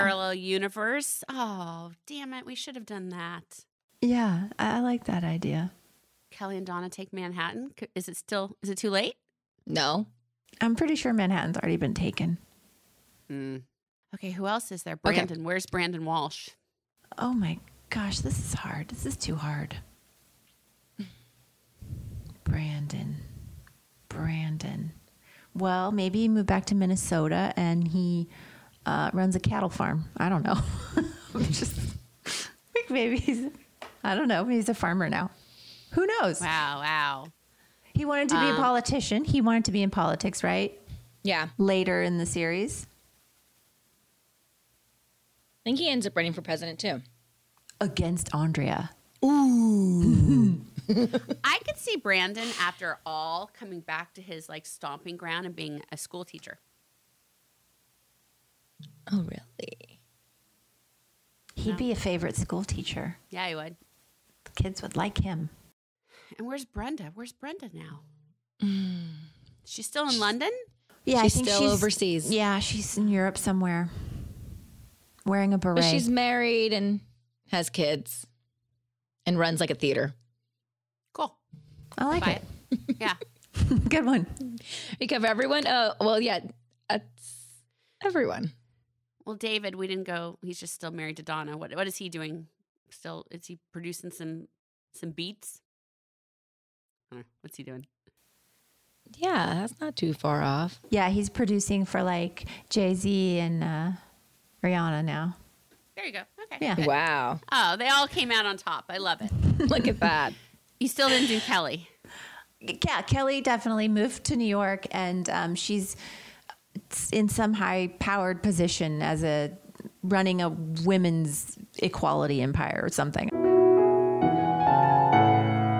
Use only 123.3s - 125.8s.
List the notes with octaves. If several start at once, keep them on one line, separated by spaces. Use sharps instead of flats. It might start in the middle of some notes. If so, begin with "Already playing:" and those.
B2 E4
F#4
E4
B2 G#4
E3 F#5
G#5
F#5
G#5
C#3 A5
A5
G#5
A2 F#5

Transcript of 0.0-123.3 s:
parallel universe. Oh, damn it. We should have done that. yeah, I I like that idea. Kelly and Donna take Manhattan. Is it still, is it too late? No. I'm pretty sure Manhattan's already been taken. Hmm. Okay, who else is there? Brandon. Where's Brandon Walsh? Oh my gosh, this is hard. This is too hard. Brandon. Brandon. Well, maybe he moved back to Minnesota and he uh, runs a cattle farm. I don't know. I'm just like maybe he's I don't know. Maybe he's a farmer now. Who knows? Wow, wow. He wanted to be a Um, politician. He wanted to be in politics, right? Yeah. Later in the series. I think he ends up running for president too. Against Andrea. Ooh. I could see Brandon after all coming back to his like stomping ground and being a school teacher. Oh, really? He'd be a favorite school teacher. Yeah, he would. The kids would like him. And where's Brenda? Where's Brenda now? Hmm. She's still in London? Yeah, She's I think still she's overseas. Yeah, she's in Europe somewhere, wearing a beret. But she's married and has kids and runs like a theater. Cool. I like Bye. it. Yeah. Good one. We cover everyone. Oh, well, yeah. That's everyone. Well, David, we didn't go. He's just still married to Donna. What what is he doing? Still, is he producing some some beats? I don't know. What's he doing? Yeah, that's not too far off. Yeah, he's producing for like Jay Z and uh, Rihanna now. There you go. Okay. Yeah. Wow. Oh, they all came out on top. I love it. Look at that. You still didn't do Kelly. Yeah, Kelly definitely moved to New York, and um, she's in some high-powered position as a running a women's equality empire or something.